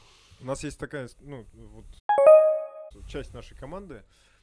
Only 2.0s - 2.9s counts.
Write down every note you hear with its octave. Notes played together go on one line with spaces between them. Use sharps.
G#5
C#5
D#5